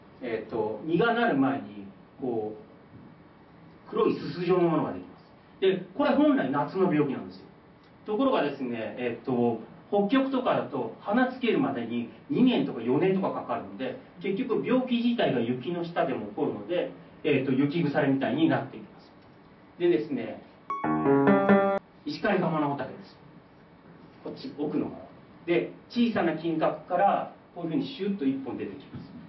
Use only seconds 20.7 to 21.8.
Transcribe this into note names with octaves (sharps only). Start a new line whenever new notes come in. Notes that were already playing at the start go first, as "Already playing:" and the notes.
Already playing: C#6
D#2
C#3
G3
G3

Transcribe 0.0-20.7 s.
えっと、実がなる前にこう黒いすす状のものができます。でこれ本来夏の病気なんですよ。ところがですねえっと北極とかだと花つけるまでに2年とか4年とかかかるので結局病気自体が雪の下でも起こるので、えーと、雪腐れみたいになっていきます。でですね